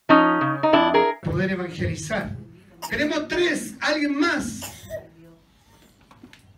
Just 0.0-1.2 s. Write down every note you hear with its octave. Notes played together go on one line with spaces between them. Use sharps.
F3 C#4 D#4
C#3
D#4
F2 D4 E4
G#4 A#4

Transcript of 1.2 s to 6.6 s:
poder evangelizar. Tenemos tres. ¿Alguien más?